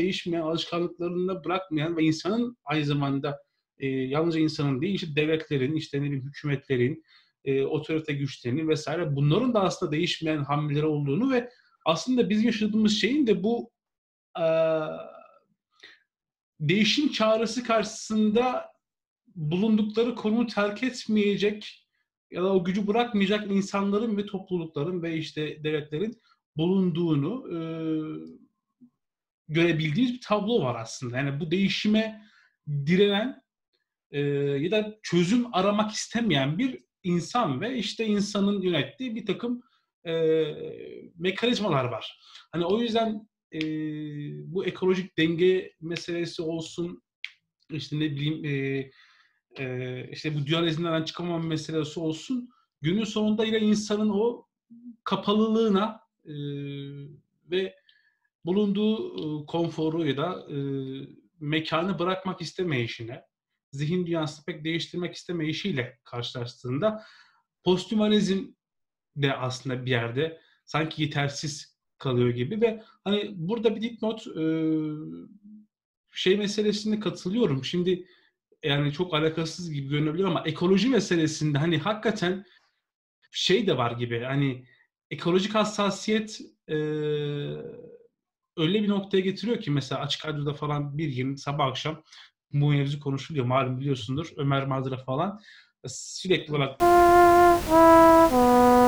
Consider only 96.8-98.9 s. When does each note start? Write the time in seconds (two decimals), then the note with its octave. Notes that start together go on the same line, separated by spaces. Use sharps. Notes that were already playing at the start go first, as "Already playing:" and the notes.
Already playing: F4
97.69 E4
98.32 B3